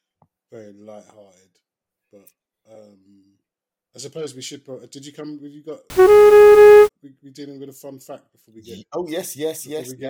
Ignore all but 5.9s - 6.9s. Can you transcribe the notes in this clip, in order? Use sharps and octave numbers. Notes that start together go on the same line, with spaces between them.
F#4
G#4
G#4
G#4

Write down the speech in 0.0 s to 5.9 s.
very light-hearted, but um, I suppose we should. pro- Did you come? Have you got?